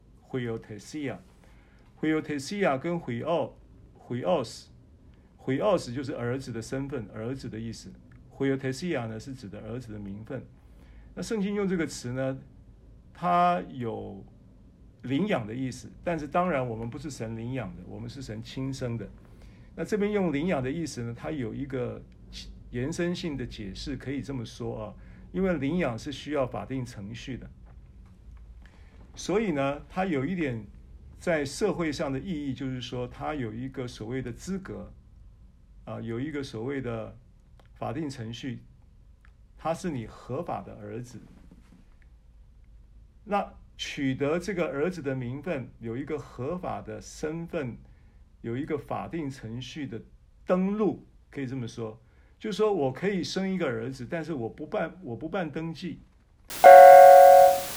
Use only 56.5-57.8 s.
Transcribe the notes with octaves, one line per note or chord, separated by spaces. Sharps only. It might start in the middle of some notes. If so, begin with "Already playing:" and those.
C#5 F5 F#5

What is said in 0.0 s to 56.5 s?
会有 tesia，会有 tesia 跟 huios，huios，huios 就是儿子的身份，儿子的意思。会有 tesia 呢是指的儿子的名分。那圣经用这个词呢，它有。领养的意思，但是当然我们不是神领养的，我们是神亲生的。那这边用领养的意思呢，它有一个延伸性的解释，可以这么说啊，因为领养是需要法定程序的，所以呢，它有一点在社会上的意义，就是说它有一个所谓的资格啊，有一个所谓的法定程序，他是你合法的儿子。那取得这个儿子的名分，有一个合法的身份，有一个法定程序的登录，可以这么说，就说我可以生一个儿子，但是我不办，我不办登记，